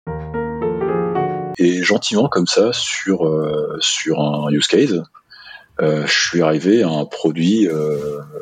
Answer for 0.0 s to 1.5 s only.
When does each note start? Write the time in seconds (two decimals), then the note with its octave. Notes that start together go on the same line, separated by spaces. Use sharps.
0.07 D#2 A#4
0.34 A#3 A#4
0.61 F3 A4
0.81 G4
0.88 F3 G#4
1.15 D3 F#4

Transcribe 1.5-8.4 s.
Et gentiment, comme ça, sur, euh, sur un use case, euh, je suis arrivé à un produit, euh,